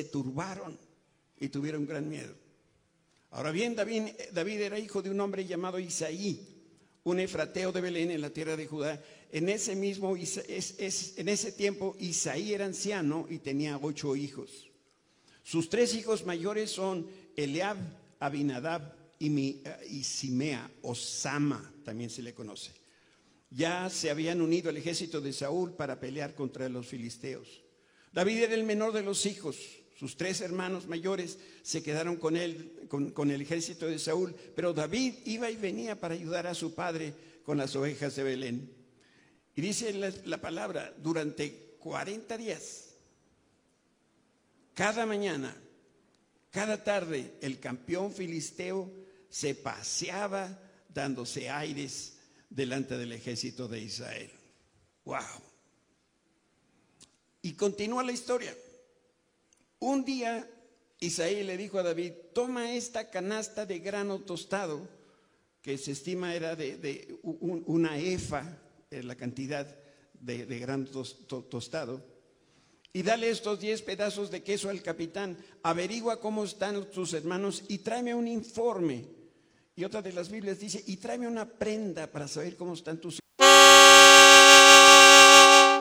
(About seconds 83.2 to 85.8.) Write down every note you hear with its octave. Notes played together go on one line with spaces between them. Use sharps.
C#4 G4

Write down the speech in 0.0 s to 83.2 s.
turbaron y tuvieron gran miedo. Ahora bien, David, era hijo de un hombre llamado Isaí, un efrateo de Belén en la tierra de Judá. En ese mismo, es, en ese tiempo, Isaí era anciano y tenía ocho hijos. Sus tres hijos mayores son Eliab, Abinadab y, y Simea, o Sama, también se le conoce. Ya se habían unido al ejército de Saúl para pelear contra los filisteos. David era el menor de los hijos sus tres hermanos mayores se quedaron con él, con, el ejército de Saúl, pero David iba y venía para ayudar a su padre con las ovejas de Belén. Y dice la, la palabra, durante 40 días, cada mañana, cada tarde, el campeón filisteo se paseaba dándose aires delante del ejército de Israel. ¡Wow! Y continúa la historia. Un día Isaí le dijo a David, toma esta canasta de grano tostado, que se estima era de, una efa, eh, la cantidad de, grano tostado, y dale estos diez pedazos de queso al capitán, averigua cómo están tus hermanos y tráeme un informe. Y otra de las Biblias dice, y tráeme una prenda para saber cómo están tus